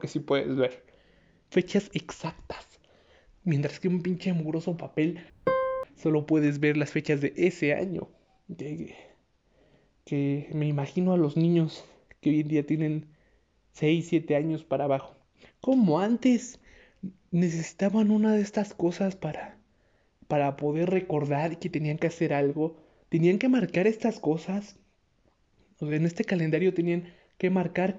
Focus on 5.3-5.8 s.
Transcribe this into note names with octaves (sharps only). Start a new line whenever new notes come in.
C5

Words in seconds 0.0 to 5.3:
que sí puedes ver fechas exactas. Mientras que un pinche mugroso papel